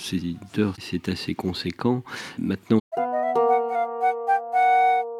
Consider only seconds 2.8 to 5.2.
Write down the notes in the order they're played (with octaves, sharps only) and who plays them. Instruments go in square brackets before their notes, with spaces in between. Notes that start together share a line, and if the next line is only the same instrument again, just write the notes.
[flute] E5
[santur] B3 [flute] F5
[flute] D#5
E5
[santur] A#3
[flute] F#5
F#5
F5
F#5
G5
F#5